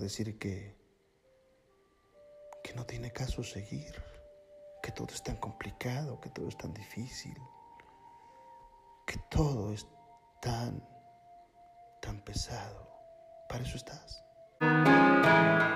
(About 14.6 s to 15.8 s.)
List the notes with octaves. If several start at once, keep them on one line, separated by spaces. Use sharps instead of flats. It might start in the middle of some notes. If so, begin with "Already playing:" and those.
Already playing: D#3 B3
F3 G#3 C#4
A2 E3 G#3
A2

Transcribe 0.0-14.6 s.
decir que que no tiene caso seguir, que todo es tan complicado, que todo es tan difícil, que todo es tan tan pesado. Para eso estás.